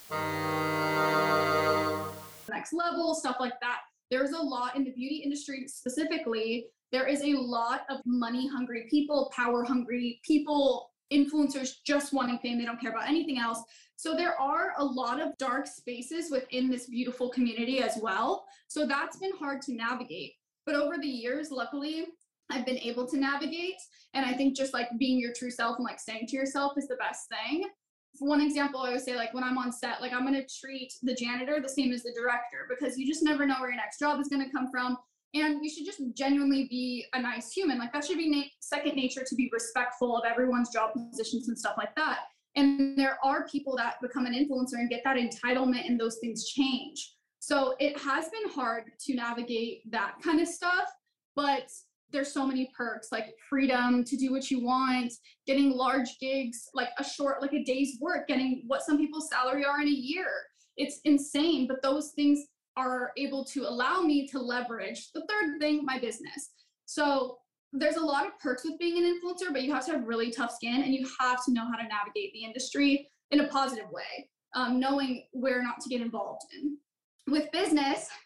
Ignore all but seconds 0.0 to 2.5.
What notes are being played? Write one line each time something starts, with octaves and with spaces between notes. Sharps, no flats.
G2 D#3